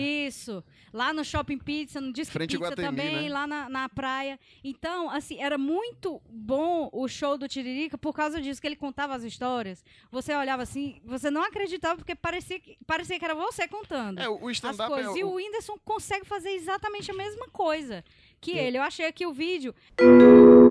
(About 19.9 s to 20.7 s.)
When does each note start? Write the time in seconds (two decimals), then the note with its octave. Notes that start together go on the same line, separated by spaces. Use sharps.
19.99 B3 F4 B4
20.20 G#4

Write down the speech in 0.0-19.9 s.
Isso. Lá no Shopping Pizza, no Disque Frente Pizza Iguatemi, também, né? lá na, na praia. Então, assim, era muito bom o show do Tiririca por causa disso, que ele contava as histórias. Você olhava assim, você não acreditava, porque parecia que, parecia que era você contando. É, o as stand-up coisas. é E o- o Whindersson consegue fazer exatamente a mesma coisa que ele. Eu achei aqui o vídeo.